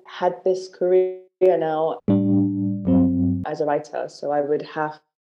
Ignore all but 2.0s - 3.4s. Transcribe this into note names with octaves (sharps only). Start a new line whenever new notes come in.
A2 G3 D4
G2 F#3 C4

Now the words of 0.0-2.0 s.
had this career now